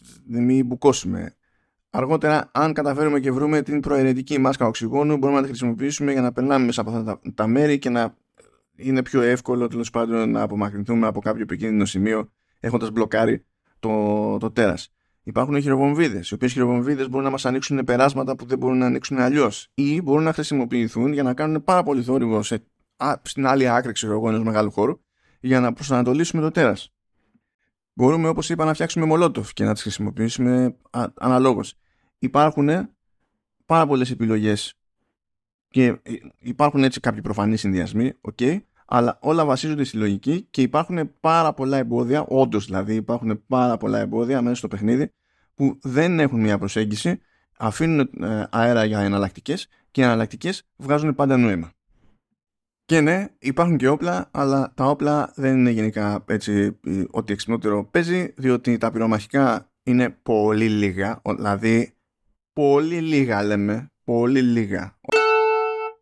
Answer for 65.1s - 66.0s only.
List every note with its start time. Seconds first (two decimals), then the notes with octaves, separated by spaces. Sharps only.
65.12 A4 F#5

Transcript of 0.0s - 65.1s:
μην μπουκώσουμε. Αργότερα, αν καταφέρουμε και βρούμε την προαιρετική μάσκα οξυγόνου, μπορούμε να τη χρησιμοποιήσουμε για να περνάμε μέσα από αυτά τα, τα μέρη και να είναι πιο εύκολο τέλος πάντων να απομακρυνθούμε από κάποιο επικίνδυνο σημείο έχοντας μπλοκάρει το, το τέρας. Υπάρχουν χειροβομβίδες, οι οποίες χειροβομβίδες μπορούν να μας ανοίξουν περάσματα που δεν μπορούν να ανοίξουν αλλιώς. ή μπορούν να χρησιμοποιηθούν για να κάνουν πάρα πολύ θόρυβο σε, α, στην άλλη άκρη ξέρω ενός μεγάλου χώρου για να προσανατολίσουμε το τέρας. Μπορούμε, όπως είπα, να φτιάξουμε μολότοφ και να τις χρησιμοποιήσουμε αναλόγως. Υπάρχουν πάρα πολλές επιλογές και ε, υπάρχουν έτσι κάποιοι προφανείς συνδυασμοί, okay, αλλά όλα βασίζονται στη λογική και υπάρχουν πάρα πολλά εμπόδια, όντως δηλαδή υπάρχουν πάρα πολλά εμπόδια μέσα στο παιχνίδι που δεν έχουν μια προσέγγιση, αφήνουν ε, αέρα για εναλλακτικές και οι εναλλακτικές βγάζουν πάντα νόημα. Και ναι, υπάρχουν και όπλα, αλλά τα όπλα δεν είναι γενικά έτσι ότι εξυπνότερο παίζει, διότι τα πυρομαχικά είναι πολύ λίγα, δηλαδή πολύ λίγα λέμε, πολύ λίγα.